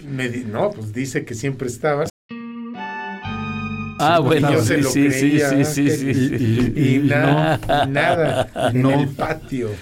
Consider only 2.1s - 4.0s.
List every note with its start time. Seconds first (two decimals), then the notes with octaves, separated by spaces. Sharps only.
2.31 A#3
2.75 G3 F#5 A5
3.25 G1 G#3 A3 G5 D#6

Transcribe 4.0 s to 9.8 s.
Ah, bueno, yo sí, se lo sí, sí, creía, sí, sí, Y- sí. y- Y, y nada, No. en el patio.